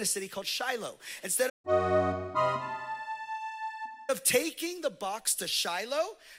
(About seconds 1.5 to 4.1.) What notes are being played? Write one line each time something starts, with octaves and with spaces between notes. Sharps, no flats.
F#2 F#4 D#5
C3 D#5 B5 C6 D#6 F6
A5